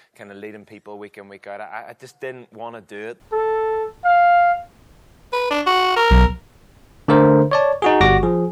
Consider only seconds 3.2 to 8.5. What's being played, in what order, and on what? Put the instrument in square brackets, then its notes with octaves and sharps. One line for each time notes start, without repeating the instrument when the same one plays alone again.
[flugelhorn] A4
F5
[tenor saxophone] B4
D4
F#4
A#4
[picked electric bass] B1 F#3
[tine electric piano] D3 A3 A#4 C5
C#5 D5 A5
D#4 F#4 G#4
G1 G3 F#4 D6 A#6
F3 G#4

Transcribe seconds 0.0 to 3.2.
kind of leading people week in, week out. I, I just didn't want to do it.